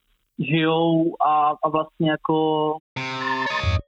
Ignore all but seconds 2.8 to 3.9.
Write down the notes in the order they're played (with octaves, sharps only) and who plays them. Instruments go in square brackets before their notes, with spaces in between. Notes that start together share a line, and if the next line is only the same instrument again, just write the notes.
[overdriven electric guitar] C3
[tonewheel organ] A#5 C6 A6
[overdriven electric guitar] C#5 D#5
[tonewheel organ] E2 G2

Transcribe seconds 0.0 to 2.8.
žijou a, a vlastně jako